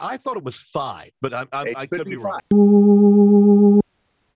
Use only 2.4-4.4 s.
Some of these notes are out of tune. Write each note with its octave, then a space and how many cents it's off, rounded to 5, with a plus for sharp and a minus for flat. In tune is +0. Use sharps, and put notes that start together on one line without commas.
G#3 -30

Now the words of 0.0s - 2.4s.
I thought it was five, but I, I, I could could be be wrong.